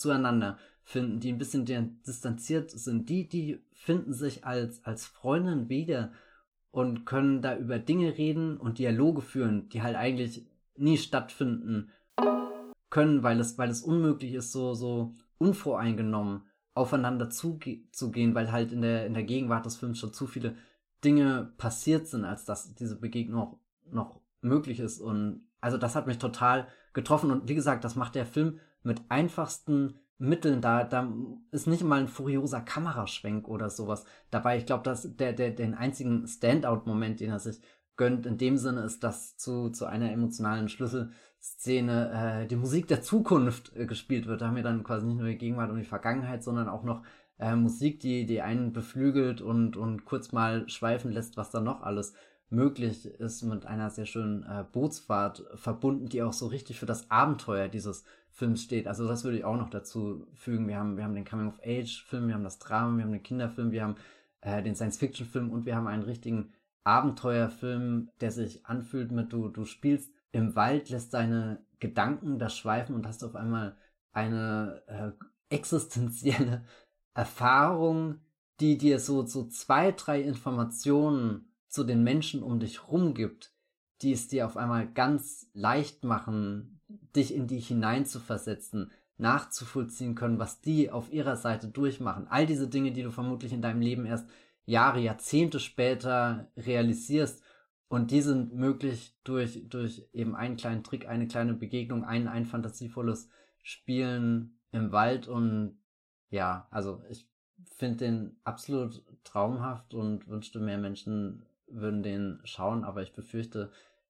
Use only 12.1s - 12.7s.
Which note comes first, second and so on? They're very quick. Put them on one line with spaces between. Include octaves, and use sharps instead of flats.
B3 G#4 D#5